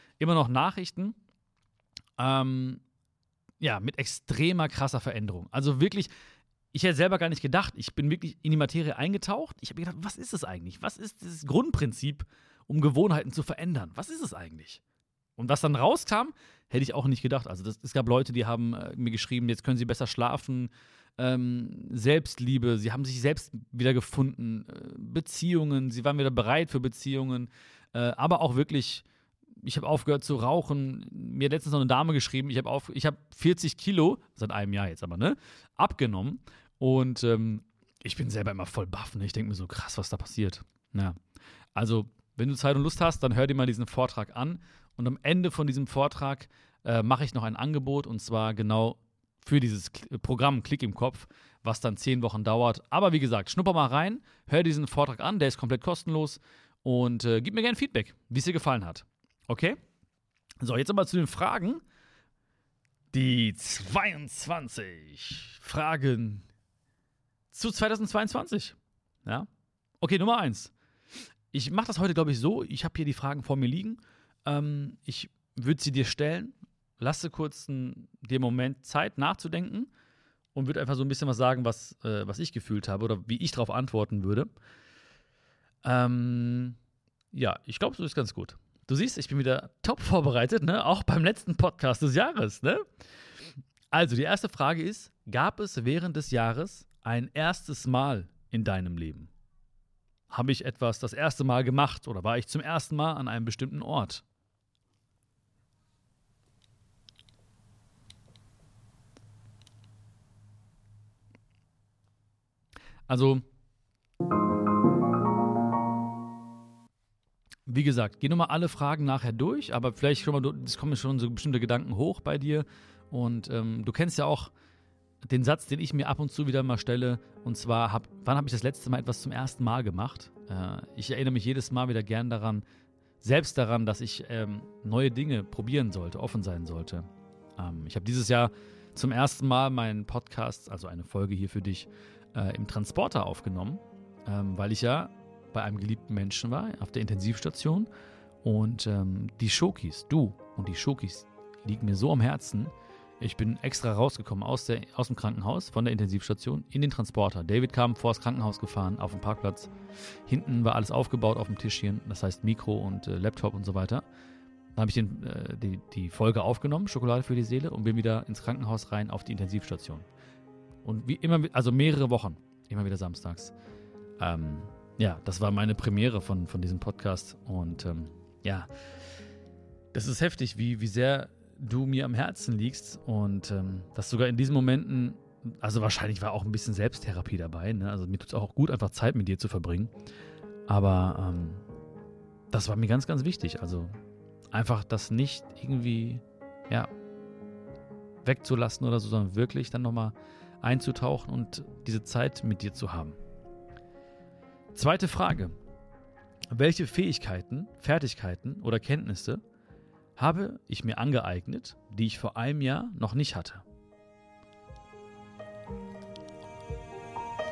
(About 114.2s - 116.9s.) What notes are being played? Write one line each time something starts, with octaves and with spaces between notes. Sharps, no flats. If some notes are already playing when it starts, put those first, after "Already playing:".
Already playing: F3
G#2 C6 D#6
G#2
G#3 C6 D#6
F3
A#2 C#6
D#6
G#3 A#5 C#6
A#2
A#2
A#2 A#5 C#6